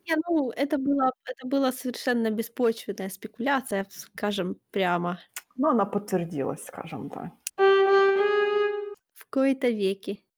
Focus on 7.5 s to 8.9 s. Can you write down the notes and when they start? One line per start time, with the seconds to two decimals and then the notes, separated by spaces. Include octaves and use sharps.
7.59 G4
7.88 G4
8.18 G#4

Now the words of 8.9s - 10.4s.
В кои-то веки.